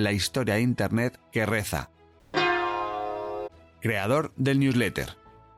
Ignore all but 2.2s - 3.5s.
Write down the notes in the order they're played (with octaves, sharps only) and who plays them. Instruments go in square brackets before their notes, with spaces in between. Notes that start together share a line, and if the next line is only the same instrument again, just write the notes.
[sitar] G#2 F4